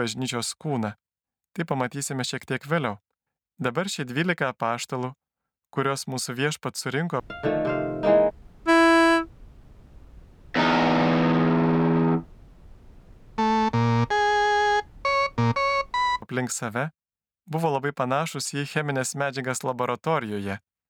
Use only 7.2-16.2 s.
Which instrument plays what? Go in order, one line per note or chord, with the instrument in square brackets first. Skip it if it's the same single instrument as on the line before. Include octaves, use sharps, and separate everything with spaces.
[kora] F5
D3 D#3 F3 A3
C3 C5 F5
E3 G#3 A#3 D#4
[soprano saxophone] E4
[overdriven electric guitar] E2 D#4
[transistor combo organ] A3
A#2
G#4
C#5
A#2
C#5
B5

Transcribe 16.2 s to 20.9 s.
aplink save, buvo labai panašus į cheminės medžiagas laboratorijoje.